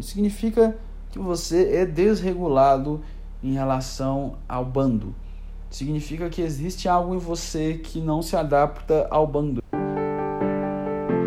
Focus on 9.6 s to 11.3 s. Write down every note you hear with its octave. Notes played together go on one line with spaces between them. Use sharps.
D3 G4
G3
A4
G4
D3 G3 A4
G4
A4
C3 F3 A3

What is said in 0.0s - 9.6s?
Significa que você é desregulado em relação ao bando. Significa que existe algo em você que não se adapta ao bando.